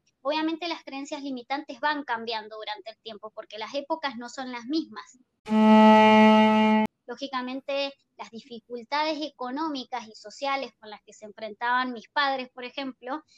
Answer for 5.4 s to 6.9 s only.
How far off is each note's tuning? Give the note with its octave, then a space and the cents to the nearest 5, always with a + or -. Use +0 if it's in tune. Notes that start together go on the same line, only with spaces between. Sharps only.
A3 -25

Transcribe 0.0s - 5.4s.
obviamente las creencias limitantes van cambiando durante el tiempo porque las épocas no son las mismas.